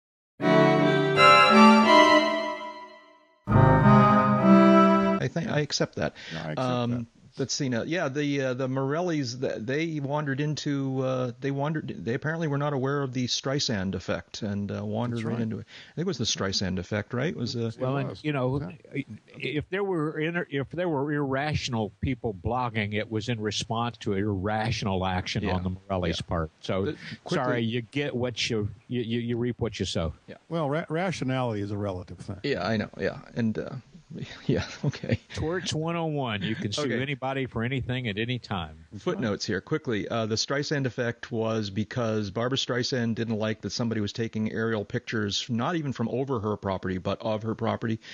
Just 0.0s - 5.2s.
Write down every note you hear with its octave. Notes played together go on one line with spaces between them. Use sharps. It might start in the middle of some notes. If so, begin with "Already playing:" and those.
D3 F3 A3 E4 F#4
G4
C5 D5 F5 G#5 E6 F6
A3 G4 D5 A5 D6 F6
D#4 F#4 E5 B5 C6
G#1 C3
C3 G#3
G3 E4